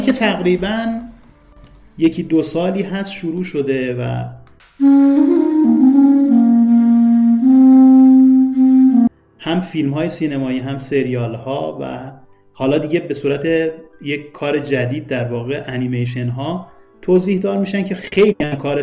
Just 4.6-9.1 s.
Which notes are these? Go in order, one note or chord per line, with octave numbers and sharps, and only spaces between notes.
C#4
D#4
F4
D#4
A#3
C4
C#4
A#3
A#3
C4
C4
A#3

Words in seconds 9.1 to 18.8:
هم فیلم های سینمایی هم سریال ها و حالا دیگه به صورت یک کار جدید در واقع انیمیشن ها توضیح دار میشن که خیلی کار